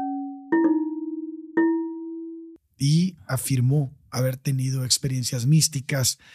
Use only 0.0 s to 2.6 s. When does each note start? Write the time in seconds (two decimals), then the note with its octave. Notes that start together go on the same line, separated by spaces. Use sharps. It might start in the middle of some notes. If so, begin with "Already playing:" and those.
Already playing: C#4
0.52 E4
0.64 D#4
1.57 E4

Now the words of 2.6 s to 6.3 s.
y afirmó haber tenido experiencias místicas